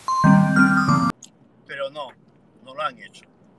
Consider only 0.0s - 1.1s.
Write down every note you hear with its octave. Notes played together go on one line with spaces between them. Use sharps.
C6
D#3 G3 C4 G6
G3 C4 F6
F6
D#6
D3 F3 A#3 D6